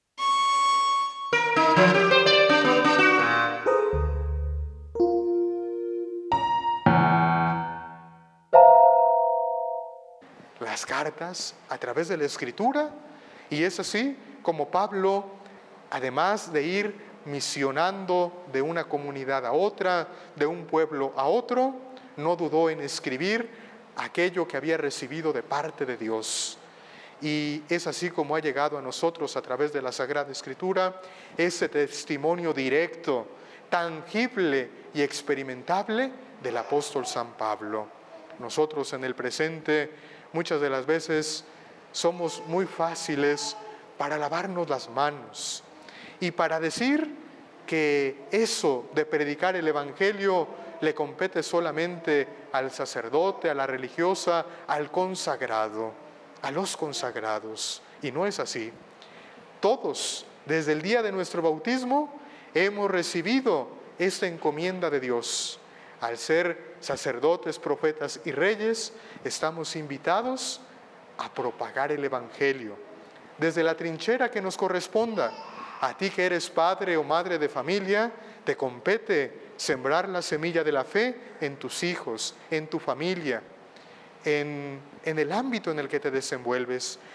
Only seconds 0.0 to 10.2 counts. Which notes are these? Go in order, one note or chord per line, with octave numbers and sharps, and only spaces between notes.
C#6
A#4
D#4
F3
G4
C5
D5
D4
B3
D4
F#4
A#2
G#4 A4 B4 C5 A#5 D#6
D2
F4 A#4
A#5
E2
B4 C5 E5 F5 A5 A#5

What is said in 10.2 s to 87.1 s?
Las cartas a través de la escritura. Y es así como Pablo, además de ir misionando de una comunidad a otra, de un pueblo a otro, no dudó en escribir aquello que había recibido de parte de Dios. Y es así como ha llegado a nosotros a través de la Sagrada Escritura ese testimonio directo, tangible y experimentable del apóstol San Pablo. Nosotros en el presente muchas de las veces somos muy fáciles para lavarnos las manos y para decir que eso de predicar el Evangelio le compete solamente al sacerdote, a la religiosa, al consagrado, a los consagrados. Y no es así. Todos, desde el día de nuestro bautismo, hemos recibido esta encomienda de Dios. Al ser sacerdotes, profetas y reyes, estamos invitados a propagar el Evangelio desde la trinchera que nos corresponda. A ti que eres padre o madre de familia, te compete sembrar la semilla de la fe en tus hijos, en tu familia, en, en el ámbito en el que te desenvuelves,